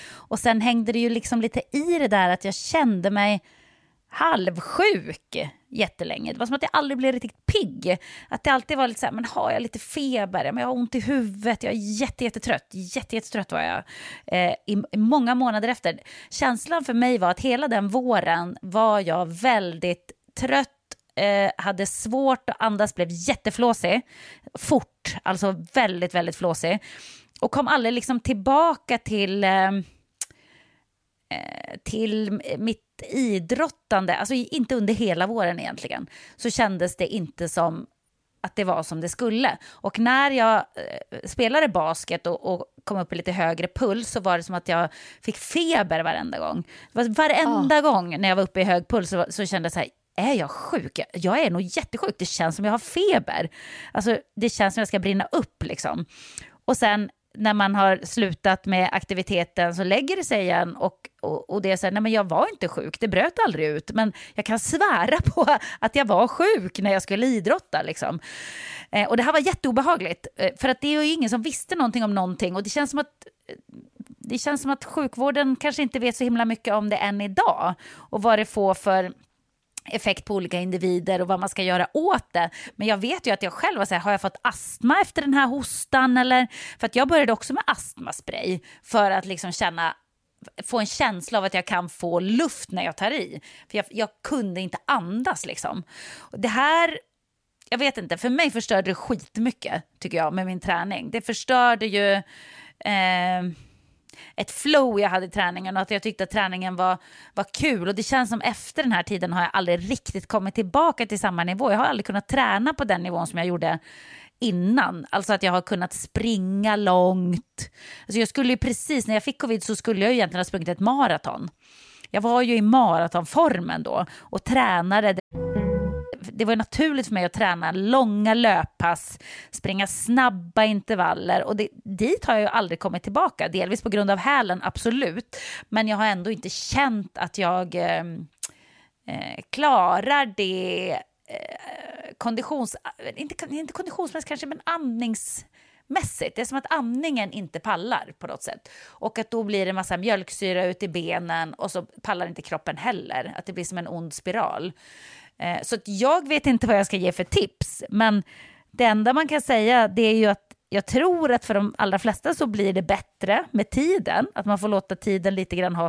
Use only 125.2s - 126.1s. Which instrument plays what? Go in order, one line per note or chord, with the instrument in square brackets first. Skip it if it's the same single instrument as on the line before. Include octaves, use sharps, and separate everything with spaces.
[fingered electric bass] F#1 E3 C4 [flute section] B4
[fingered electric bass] D2 [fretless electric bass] F3 F#3 G#3